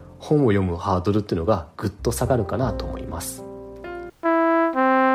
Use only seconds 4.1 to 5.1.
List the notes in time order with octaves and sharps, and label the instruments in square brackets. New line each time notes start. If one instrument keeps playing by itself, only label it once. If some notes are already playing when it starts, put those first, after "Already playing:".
[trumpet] E4
C4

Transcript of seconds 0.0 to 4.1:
本を読むハードルっていうのがぐっと下がるかなと思います。